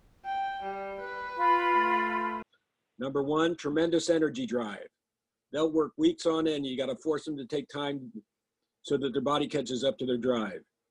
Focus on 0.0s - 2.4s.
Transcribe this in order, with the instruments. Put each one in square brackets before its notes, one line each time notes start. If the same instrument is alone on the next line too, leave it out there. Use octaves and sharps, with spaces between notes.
[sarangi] G5
G3
B4
[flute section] F4 B5
[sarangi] A3